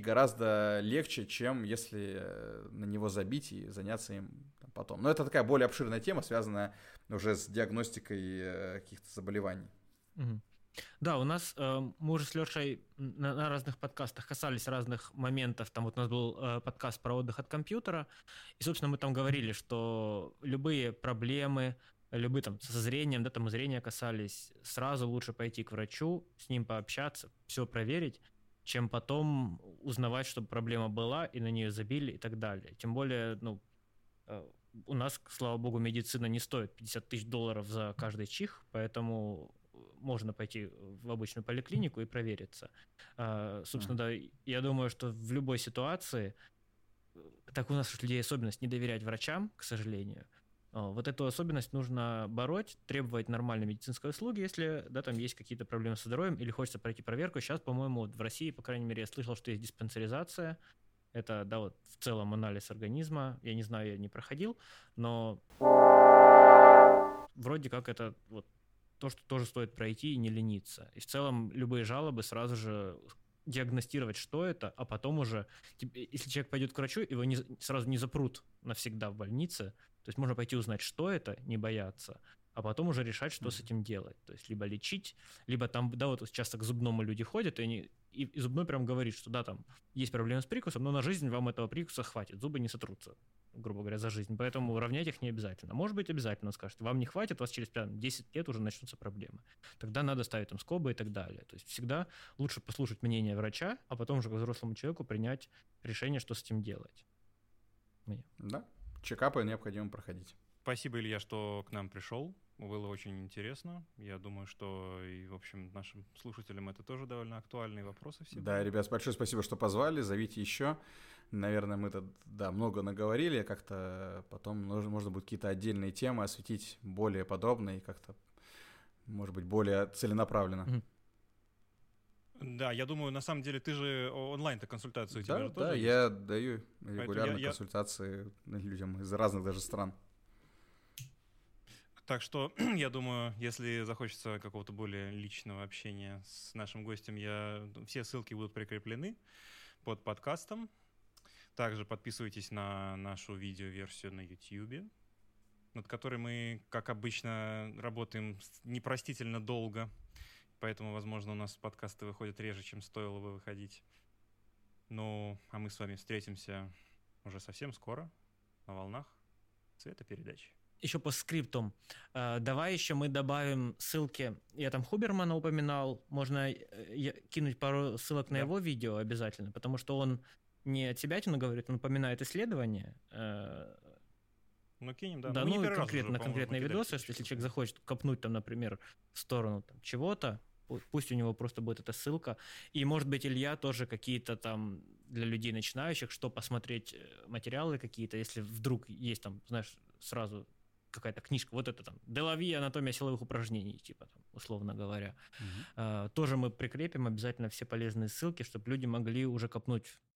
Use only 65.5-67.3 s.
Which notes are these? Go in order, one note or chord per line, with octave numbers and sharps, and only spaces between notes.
C3 G#3 D4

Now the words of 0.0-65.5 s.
гораздо легче, чем если э, на него забить и заняться им потом. Но это такая более обширная тема, связанная уже с диагностикой э, каких-то заболеваний. Да, у нас э, мы уже с Лешей на, разных подкастах касались разных моментов. Там вот у нас был подкаст про отдых от компьютера, и, собственно, мы там говорили, что любые проблемы, любые там со зрением, да, там зрения касались, сразу лучше пойти к врачу, с ним пообщаться, все проверить, чем потом узнавать, что проблема была, и на нее забили и так далее. Тем более, ну, э, у нас, слава богу, медицина не стоит 50 тысяч долларов за каждый чих, поэтому можно пойти в обычную поликлинику и провериться. А, собственно, да, я думаю, что в любой ситуации, так у нас у людей особенность не доверять врачам, к сожалению, Вот эту особенность нужно бороть, требовать нормальной медицинской услуги, если да, там есть какие-то проблемы со здоровьем или хочется пройти проверку. Сейчас, по-моему, вот в России, по крайней мере, я слышал, что есть диспансеризация. Это, да, вот в целом анализ организма. Я не знаю, я не проходил, но